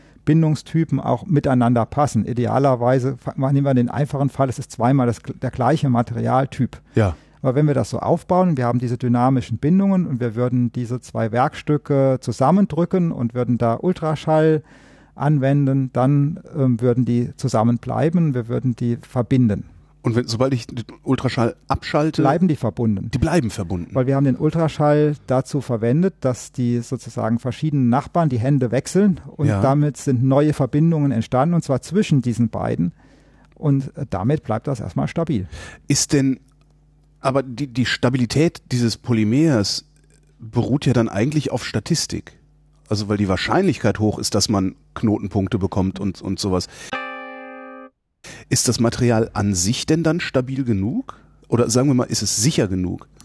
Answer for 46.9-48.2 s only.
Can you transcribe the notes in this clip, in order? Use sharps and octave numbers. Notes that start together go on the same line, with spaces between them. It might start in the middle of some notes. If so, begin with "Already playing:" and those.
C4 G#4 D5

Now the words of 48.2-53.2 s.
Ist das Material an sich denn dann stabil genug? Oder sagen wir mal, ist es sicher genug?